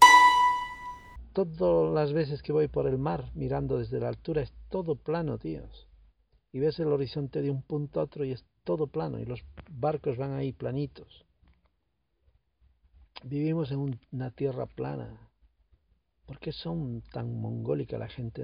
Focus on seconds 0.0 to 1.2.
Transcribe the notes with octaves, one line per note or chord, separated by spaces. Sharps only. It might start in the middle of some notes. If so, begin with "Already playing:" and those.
B5